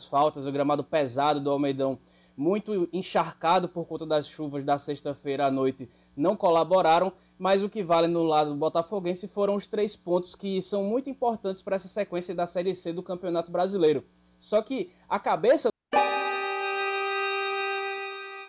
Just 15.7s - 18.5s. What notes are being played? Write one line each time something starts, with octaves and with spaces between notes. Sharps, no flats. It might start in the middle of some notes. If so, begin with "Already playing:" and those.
G4 D5 G#5 D#6